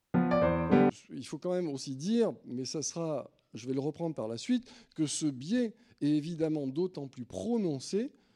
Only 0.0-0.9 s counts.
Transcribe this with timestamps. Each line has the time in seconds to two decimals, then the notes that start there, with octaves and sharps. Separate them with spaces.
0.14 F3 B3
0.31 D5
0.41 E2 C5
0.69 D3 G3 B3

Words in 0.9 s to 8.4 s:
il faut quand même aussi dire, mais ça sera, je vais le reprendre par la suite, que ce biais est évidemment d'autant plus prononcé